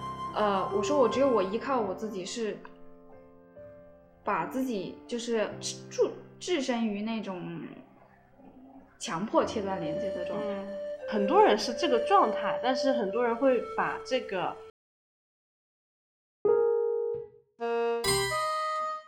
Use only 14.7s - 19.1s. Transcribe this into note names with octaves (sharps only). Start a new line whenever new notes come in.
G#4 A#4
A#3
G4 B5 C6
D#5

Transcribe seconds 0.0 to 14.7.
呃，我说我只有我依靠我自己是，把自己就是置置身于那种强迫切断连接的状态。嗯，很多人是这个状态，但是很多人会把这个